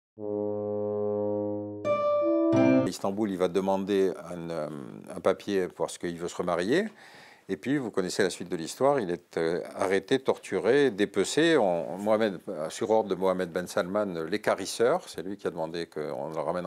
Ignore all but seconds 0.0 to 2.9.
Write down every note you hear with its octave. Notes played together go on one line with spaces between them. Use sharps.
G#2
D5
E4
C3 C4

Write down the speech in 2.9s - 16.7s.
Istanbul, il va demander un, euh, un papier parce qu'il veut se remarier. Et puis, vous connaissez la suite de l'histoire, il est euh, arrêté, torturé, dépecé. Mohamed, sur ordre de Mohamed Ben Salman, l'écarisseur, c'est lui qui a demandé qu'on le ramène